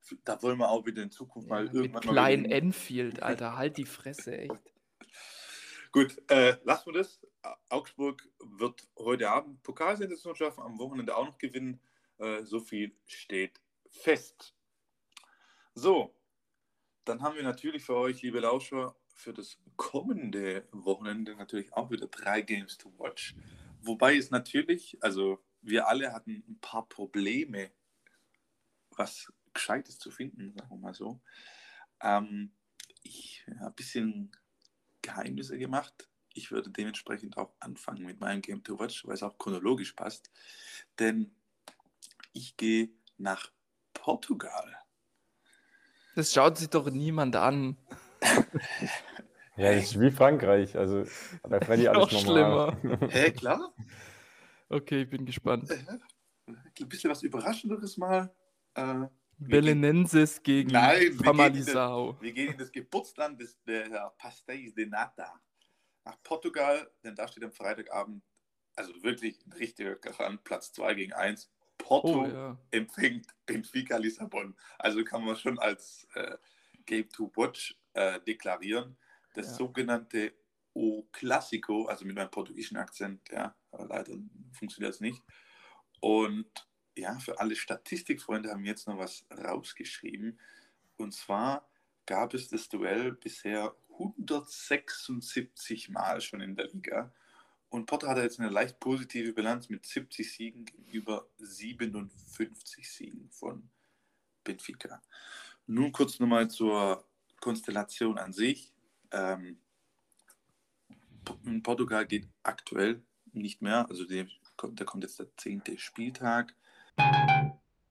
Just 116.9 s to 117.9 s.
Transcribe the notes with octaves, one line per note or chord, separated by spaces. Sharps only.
D2 C3 G#5
G#5
G5